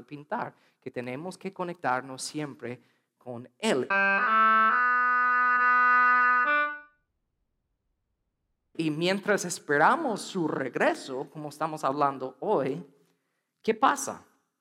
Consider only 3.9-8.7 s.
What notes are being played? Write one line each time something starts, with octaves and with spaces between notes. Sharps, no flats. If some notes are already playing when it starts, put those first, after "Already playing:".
Already playing: G3
B3
A3
B3
B3
D4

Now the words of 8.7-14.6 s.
Y mientras esperamos su regreso, como estamos hablando hoy, ¿qué pasa?